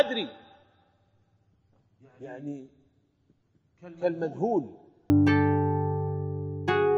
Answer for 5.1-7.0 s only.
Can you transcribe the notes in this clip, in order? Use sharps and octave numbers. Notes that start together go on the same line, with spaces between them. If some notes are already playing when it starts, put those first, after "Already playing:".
Already playing: G2 D3 G3
G4 A4
F#4 G#4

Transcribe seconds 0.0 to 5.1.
أدري. يعني كالمذهول.